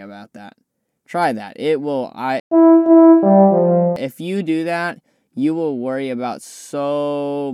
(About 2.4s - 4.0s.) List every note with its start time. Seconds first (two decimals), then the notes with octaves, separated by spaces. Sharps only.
2.52 E4
2.86 E4
3.23 G3
3.52 F3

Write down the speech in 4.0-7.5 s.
if you do that, you will worry about so